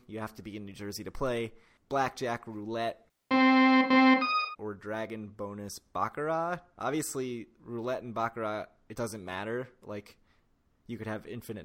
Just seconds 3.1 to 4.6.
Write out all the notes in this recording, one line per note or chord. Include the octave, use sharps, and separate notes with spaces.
C4
C4
D#6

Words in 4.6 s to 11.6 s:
or dragon bonus baccarat. Obviously, roulette and baccarat, it doesn't matter. Like, you could have infinite